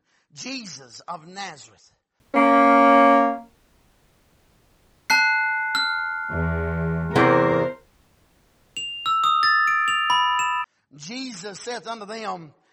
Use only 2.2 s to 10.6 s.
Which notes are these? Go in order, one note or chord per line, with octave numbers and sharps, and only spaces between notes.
A#3 C#4
A5 F#6 C7
F6
E2
E2 C3 E3 A#4 C5
F7
E6
D#6
A6
D7
F7
B5
E7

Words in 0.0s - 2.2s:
Jesus of Nazareth.